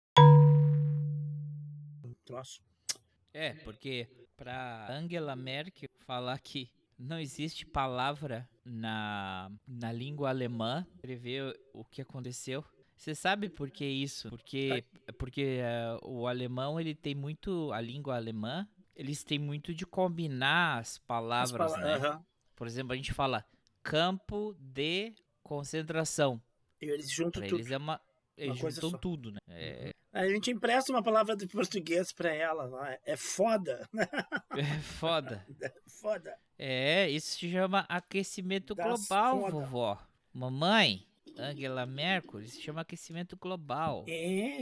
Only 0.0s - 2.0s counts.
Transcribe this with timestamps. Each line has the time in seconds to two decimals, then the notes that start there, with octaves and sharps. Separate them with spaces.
0.17 D3 B5